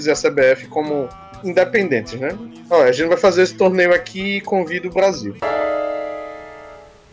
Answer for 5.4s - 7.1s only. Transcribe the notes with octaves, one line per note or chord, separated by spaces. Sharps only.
D#4 G#4 A4 D5 E5 F5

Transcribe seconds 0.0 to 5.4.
e a CBF como independentes, né? Olha, a gente vai fazer esse torneio aqui e convida o Brasil.